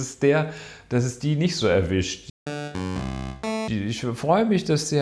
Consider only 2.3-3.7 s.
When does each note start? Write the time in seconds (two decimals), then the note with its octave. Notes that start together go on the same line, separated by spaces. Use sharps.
2.46 D3
2.74 F#2
2.96 C2
3.43 A3